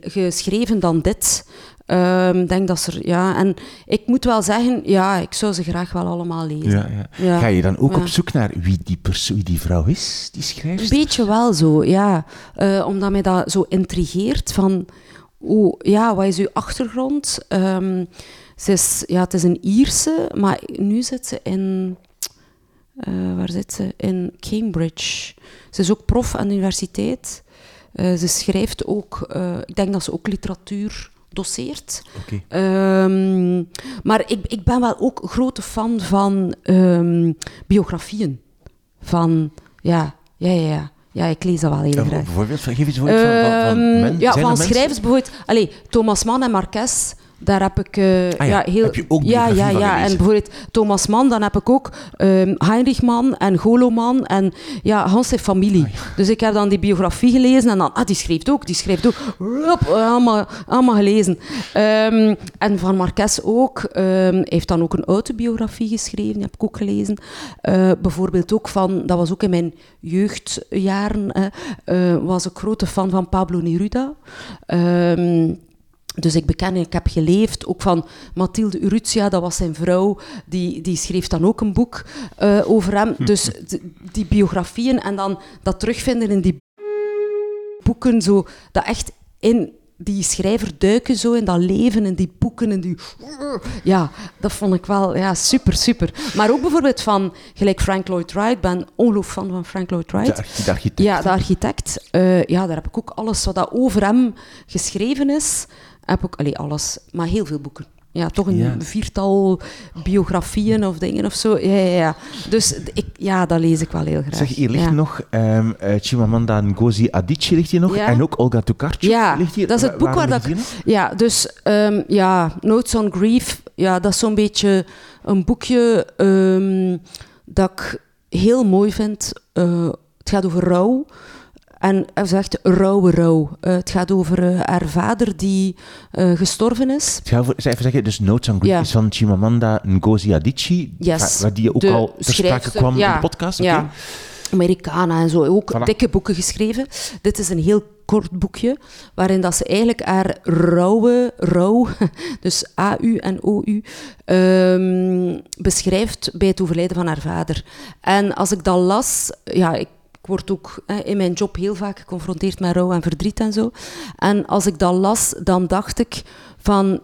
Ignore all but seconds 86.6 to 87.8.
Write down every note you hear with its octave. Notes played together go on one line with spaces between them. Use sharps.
G#4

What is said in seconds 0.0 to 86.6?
geschreven dan dit. Ehm, Ik denk dat ze er, ja, en ik moet wel zeggen, ja, ik zou ze graag wel allemaal lezen. ja, ja. Ja. Ga je dan ook op zoek naar wie die, wie die vrouw is, die schrijft? Een beetje wel zo, ja. Eh, omdat mij dat zo intrigeert van... Hoe, ja, wat is uw achtergrond? Ehm, ze is, ja, het is een Ierse, maar nu zit ze in... eh, waar zit ze? In Cambridge. Ze is ook prof aan de universiteit. Eh, ze schrijft ook... ik denk dat ze ook literatuur doseert. Oké. Ehm, maar ik, ik ben wel ook grote fan van ehm, biografieën. Van, ja, ja, ja, ja. Ja, ik lees dat wel heel Ja, graag. bijvoorbeeld, geef voorbeeld van, van, van Ehm, men- ja, van er schrijvers bijvoorbeeld. Allee, Thomas Mann en Marques, daar heb ik eh, Ah ja, heel... heb je ook ja, ja, ja. En bijvoorbeeld Thomas Mann, dan heb ik ook ehm Heinrich Mann en Golo Mann en ja, Hans zijn familie. Ah, Dus ik heb dan die biografie gelezen en dan, ah, die schreef ook, die schreef ook. Rup, allemaal, allemaal gelezen. Ehm, en van Marques ook. hij heeft dan ook een autobiografie geschreven, die heb ik ook gelezen. Eh, bijvoorbeeld ook van, dat was ook in mijn jeugdjaren, eh, was ik grote fan van Pablo Neruda. Ehm, dus ik beken, ik heb geleefd, ook van Mathilde Urrutia, dat was zijn vrouw, die, die schreef dan ook een boek eh, over hem. Dus d- die biografieën en dan dat terugvinden in die